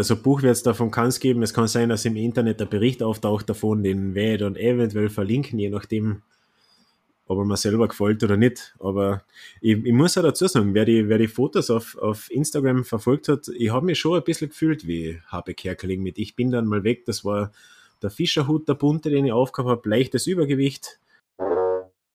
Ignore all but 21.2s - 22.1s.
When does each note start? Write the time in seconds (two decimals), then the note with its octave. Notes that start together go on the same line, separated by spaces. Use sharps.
21.39 F#2
21.44 G2
21.49 F2
21.54 F#2